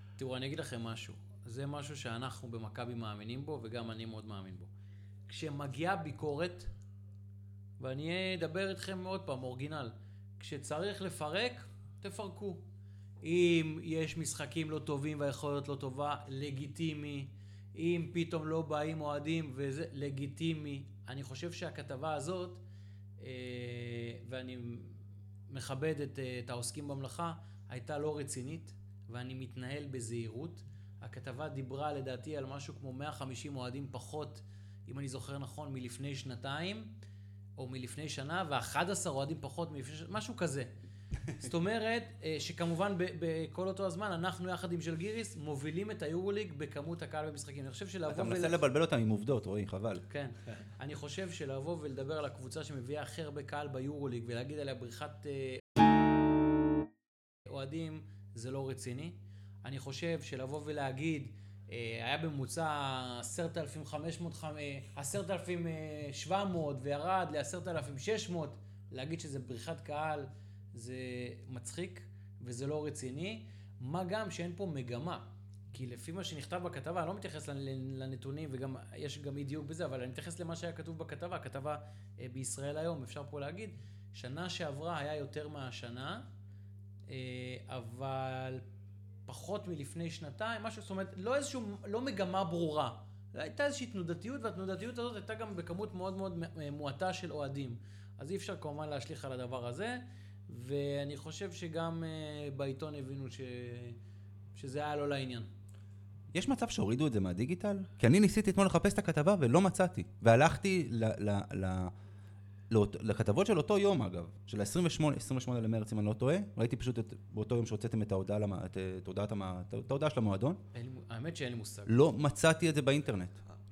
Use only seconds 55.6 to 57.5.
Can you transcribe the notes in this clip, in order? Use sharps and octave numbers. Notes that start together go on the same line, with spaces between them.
D2 D3 D#4 G#5